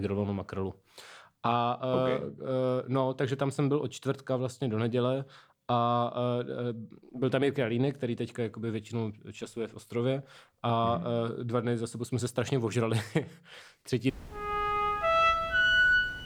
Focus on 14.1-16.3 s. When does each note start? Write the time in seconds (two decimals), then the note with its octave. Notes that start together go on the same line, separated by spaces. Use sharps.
14.32 G#4
15.03 E5
15.52 F#6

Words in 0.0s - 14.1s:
grilovanou makrelu. A Okay. uh, no, takže tam jsem byl od čtvrtka vlastně do neděle a uh, byl tam Jirka Línek, který teďka jakoby většinou času je v Ostrově a uh, dva dny za sebou jsme se strašně ožrali. Třetí